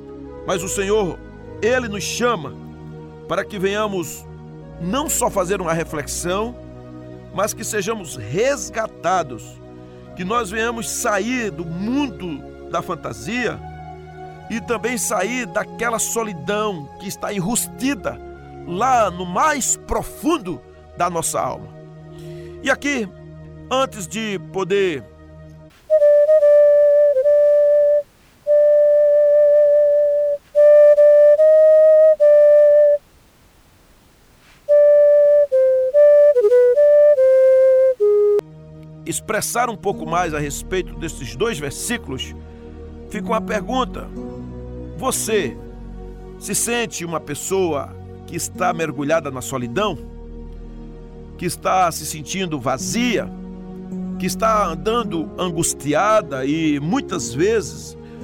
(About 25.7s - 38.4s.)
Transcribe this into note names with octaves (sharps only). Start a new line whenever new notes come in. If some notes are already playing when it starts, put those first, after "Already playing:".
D#5
D5
D#5
D5
C5
D5
D5
D5
D5
D#5
D5
D5
C5
D5
B4
G#4
B4
D5
C5
G#4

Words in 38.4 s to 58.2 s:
expressar um pouco mais a respeito desses dois versículos, fica uma pergunta. Você se sente uma pessoa que está mergulhada na solidão? Que está se sentindo vazia? Que está andando angustiada e muitas vezes